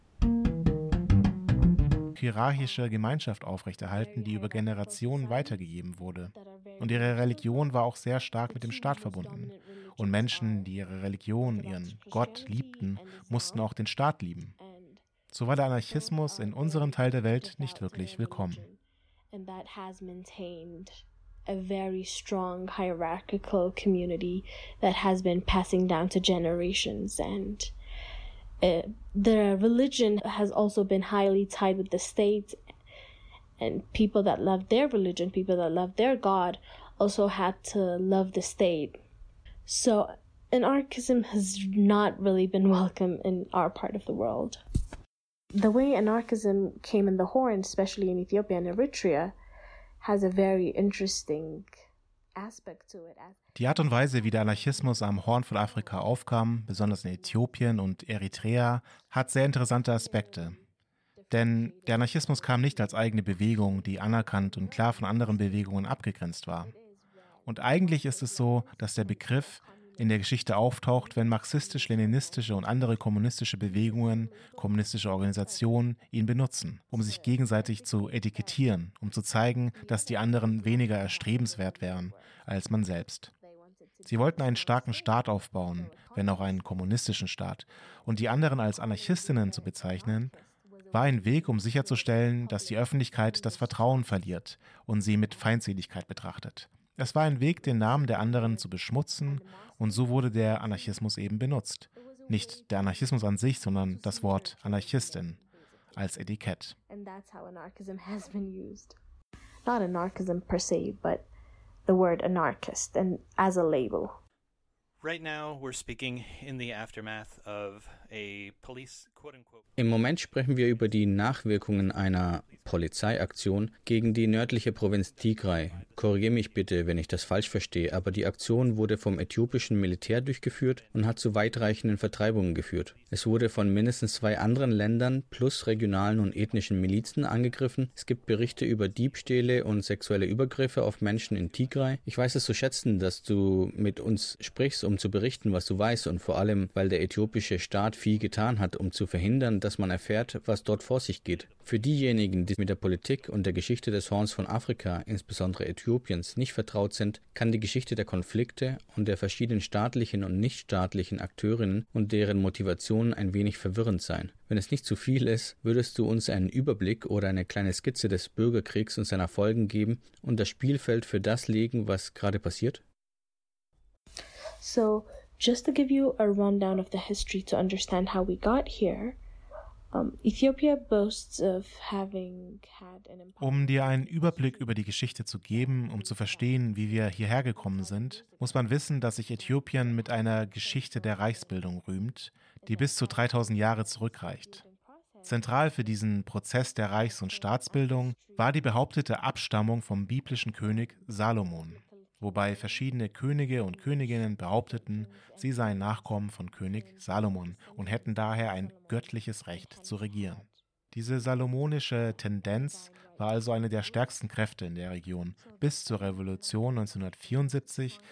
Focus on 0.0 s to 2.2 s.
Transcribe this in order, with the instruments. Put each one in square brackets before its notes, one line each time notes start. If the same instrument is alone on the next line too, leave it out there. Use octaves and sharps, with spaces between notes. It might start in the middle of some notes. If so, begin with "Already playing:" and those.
[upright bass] A#3
E3
D#3
F3
G2
F#3
B1
F3
D3
D#3